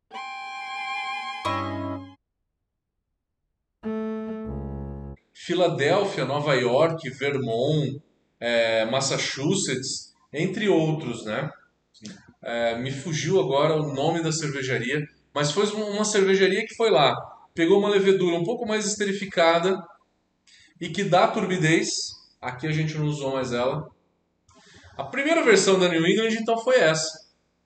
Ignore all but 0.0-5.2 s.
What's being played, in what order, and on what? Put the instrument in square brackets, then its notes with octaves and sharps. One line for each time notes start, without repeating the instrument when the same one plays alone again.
[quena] G5 [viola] G#5 C6
[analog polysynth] G2 C#4 [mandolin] E4 D#5 C#6
[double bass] A3
C#2